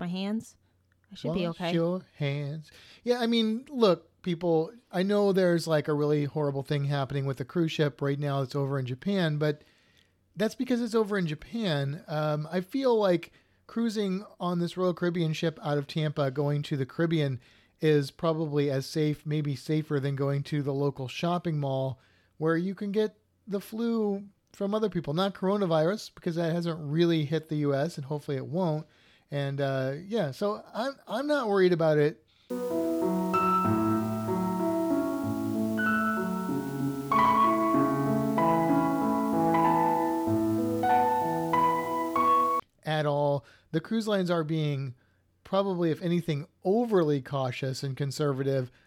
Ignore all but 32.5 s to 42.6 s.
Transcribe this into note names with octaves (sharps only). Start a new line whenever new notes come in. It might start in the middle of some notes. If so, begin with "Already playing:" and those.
Already playing: F#3 B3
E4
F#3
F#3 E6
A2
E4
F#3
E4
C#4
A2
A3
F#6
A3 E6
F#3
C#3
C#3
A3 C#6
B5
C#6
E4
C#3
A3
E3 B5
C#4
A3
E3
B5
B3 A5
E4
A2
B3
F#5
B3 A5
E3
B3 B5
E4
B3 C#6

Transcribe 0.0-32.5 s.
my hands. I should be Wash okay. your hands. Yeah, I mean, look, people. I know there's like a really horrible thing happening with the cruise ship right now. It's over in Japan, but that's because it's over in Japan. Um, I feel like cruising on this Royal Caribbean ship out of Tampa, going to the Caribbean, is probably as safe, maybe safer than going to the local shopping mall, where you can get the flu from other people. Not coronavirus, because that hasn't really hit the U.S. and hopefully it won't. And uh, yeah, so I'm I'm not worried about it